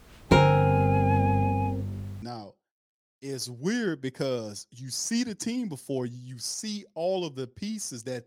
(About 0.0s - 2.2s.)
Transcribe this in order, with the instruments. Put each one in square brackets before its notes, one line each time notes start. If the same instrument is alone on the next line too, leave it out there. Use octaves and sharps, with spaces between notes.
[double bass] G1 [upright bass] D3 F3 [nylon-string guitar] C4 A#4 [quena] G#5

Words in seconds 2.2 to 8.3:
Now, it's weird because you see the team before you see all of the pieces that